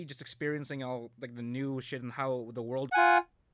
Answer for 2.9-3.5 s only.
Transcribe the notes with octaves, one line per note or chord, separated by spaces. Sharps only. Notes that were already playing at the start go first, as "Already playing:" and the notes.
F4 F#5 G#5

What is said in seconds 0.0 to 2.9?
just experiencing all like the new shit and how the world